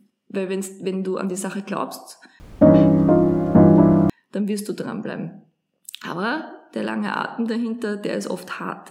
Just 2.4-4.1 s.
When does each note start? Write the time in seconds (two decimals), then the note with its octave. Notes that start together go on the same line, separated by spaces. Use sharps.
2.61 G2 E3 C#4 D#4
3.08 D#4 F4
3.55 G2 E3 D#4 F4
3.78 D4 E4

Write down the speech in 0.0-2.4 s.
weil wenn's, wenn du an die Sache glaubst,